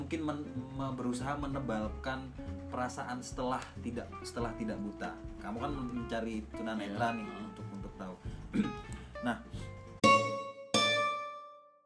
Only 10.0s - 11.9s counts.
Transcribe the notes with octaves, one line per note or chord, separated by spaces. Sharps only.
C#5
D5